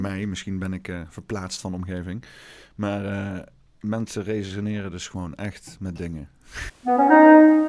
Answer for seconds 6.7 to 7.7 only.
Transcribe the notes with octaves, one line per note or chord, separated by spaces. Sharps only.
B3
C#4
D#4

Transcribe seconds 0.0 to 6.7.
voor mij. Misschien ben ik eh, verplaatst van de omgeving. Maar eh, mensen resoneren dus gewoon echt met dingen.